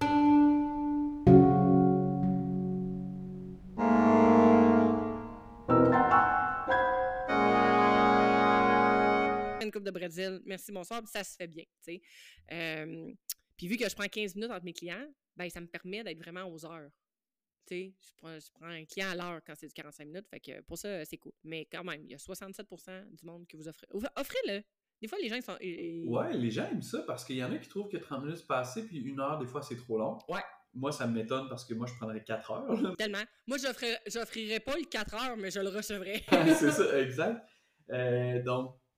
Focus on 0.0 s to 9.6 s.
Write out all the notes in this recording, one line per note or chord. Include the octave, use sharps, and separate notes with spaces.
D4
C#3 F#3 F#4 F5
F#3
G#2 A3 A#3
E2 B2 C4 A#4 E6
F#5 G5 A#5 C6 A6
G5 G#5 C#6 E6 F#6
C5 F#5 B5 G6 G#6
A#2 G#3 C#4 D#5 F#5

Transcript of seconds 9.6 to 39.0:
une coupe de brésil, merci, bonsoir, puis ça se fait bien, tu sais. Euh, puis vu que je prends 15 minutes entre mes clients, ben ça me permet d'être vraiment aux heures. Tu sais, je prends, je prends un client à l'heure quand c'est du 45 minutes, fait que pour ça, c'est cool. Mais quand même, il y a 67% du monde que vous offrez. Offrez-le, des fois, les gens, ils sont. Ouais, les gens aiment ça parce qu'il y en a qui trouvent que 30 minutes c'est passé, puis une heure, des fois, c'est trop long. Ouais. Moi, ça m'étonne parce que moi, je prendrais 4 heures. Tellement. Moi, j'offrirais pas le 4 heures, mais je le recevrais. c'est ça, exact. Euh, donc,